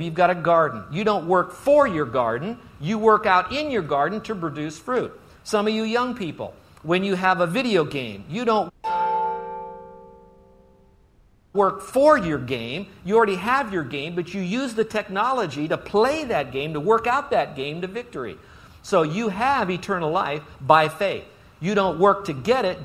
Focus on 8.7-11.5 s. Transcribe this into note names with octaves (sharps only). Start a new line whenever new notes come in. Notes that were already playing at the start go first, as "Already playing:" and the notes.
F3 G3 A#3 A#4 C5 A5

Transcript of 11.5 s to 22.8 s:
work for your game. You already have your game, but you use the technology to play that game, to work out that game to victory. So you have eternal life by faith. You don't work to get it,